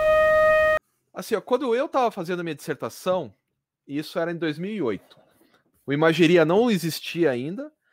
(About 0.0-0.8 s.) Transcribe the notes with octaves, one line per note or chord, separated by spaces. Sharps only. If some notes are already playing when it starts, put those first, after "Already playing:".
Already playing: D#5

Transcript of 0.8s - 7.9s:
Assim, ó, quando eu tava fazendo a minha dissertação, isso era em 2008. O Imageria não existia ainda